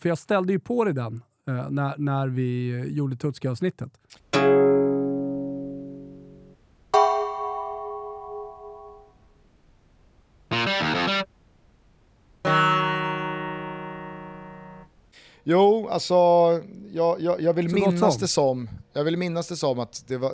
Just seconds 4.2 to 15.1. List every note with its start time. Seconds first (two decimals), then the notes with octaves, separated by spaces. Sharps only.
4.33 C#3 F#3 E4 G#4
6.94 G#4 E5 F#5 G5 B5 C#6
10.52 A#2
10.67 G3
10.80 D#2
10.95 F2
11.07 G3
12.45 D#3 F#3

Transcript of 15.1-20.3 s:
Jo, alltså jag, jag, jag vill minnas det som, jag vill minnas det som att det var,